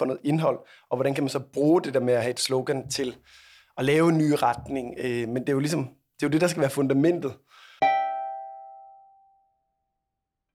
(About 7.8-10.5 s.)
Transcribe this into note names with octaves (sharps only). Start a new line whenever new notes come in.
E5 G5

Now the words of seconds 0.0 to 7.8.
noget indhold, og hvordan kan man så bruge det der med at have et slogan til at lave en ny retning. Øh, men det er jo ligesom, det er jo det, der skal være fundamentet